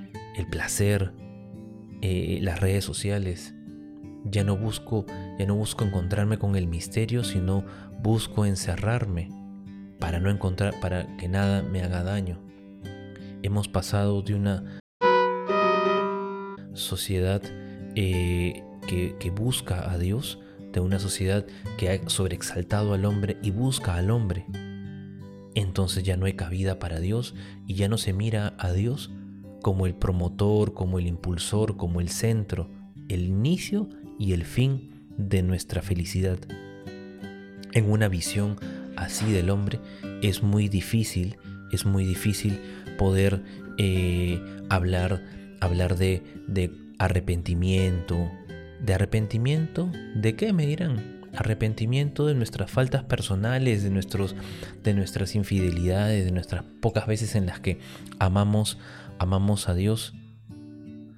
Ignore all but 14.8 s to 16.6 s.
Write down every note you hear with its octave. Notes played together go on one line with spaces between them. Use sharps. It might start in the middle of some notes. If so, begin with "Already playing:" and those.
F#3 B4
G3 D#5
F#3
G3
G3
G3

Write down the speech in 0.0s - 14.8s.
el placer, eh, las redes sociales. Ya no busco, ya no busco encontrarme con el misterio, sino busco encerrarme para no encontrar, para que nada me haga daño. Hemos pasado de una